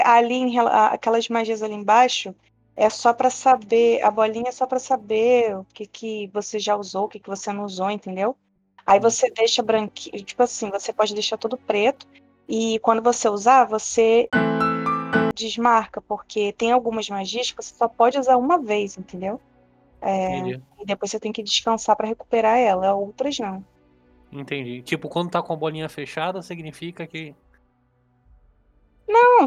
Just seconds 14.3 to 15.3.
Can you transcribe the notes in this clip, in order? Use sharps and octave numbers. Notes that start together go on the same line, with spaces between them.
E3 A3 C4 F#6
E6
D6
E3 A3 C4 F#6